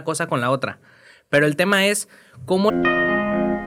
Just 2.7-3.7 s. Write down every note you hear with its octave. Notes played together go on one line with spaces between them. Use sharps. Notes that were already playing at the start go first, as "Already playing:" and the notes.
Already playing: F2
D3 D#5
G#3
F2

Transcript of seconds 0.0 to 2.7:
cosa con la otra. Pero el tema es cómo